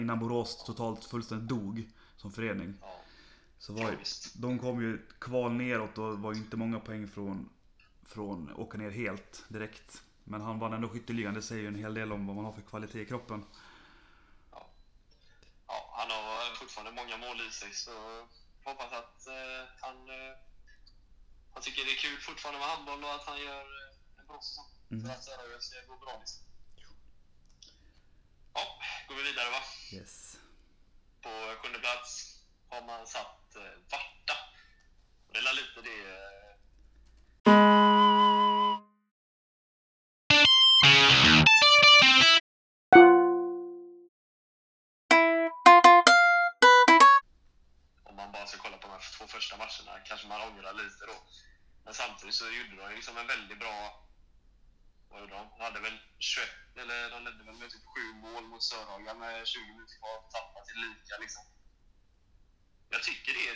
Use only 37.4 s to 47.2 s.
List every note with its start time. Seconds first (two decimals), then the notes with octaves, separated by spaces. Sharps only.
37.46 G#3 B5
40.31 D4
40.45 C6
40.84 C#3
41.09 C2
41.24 D#2
41.47 A5
41.62 D5
41.83 D5
42.02 C4
42.21 E4
42.93 F4 F#5
45.11 E4
45.66 F4
45.84 F4
46.07 F5
46.62 B4
46.88 E4
47.00 C#5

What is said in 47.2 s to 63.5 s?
Om man bara ska kolla på de här två första matcherna kanske man ångrar lite då. Men samtidigt så gjorde de liksom en väldigt bra... Vad gjorde de? De hade väl 21, eller de ledde väl med typ 7 mål mot Sörhaga med 20 minuter kvar. Tappade till lika liksom. Jag tycker det är